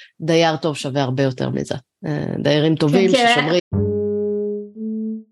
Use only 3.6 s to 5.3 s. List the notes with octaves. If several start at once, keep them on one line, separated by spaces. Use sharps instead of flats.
G2 G#3
A3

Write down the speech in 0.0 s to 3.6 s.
דייר טוב שווה הרבה יותר מזה. דיירים טובים כן, ששומרים.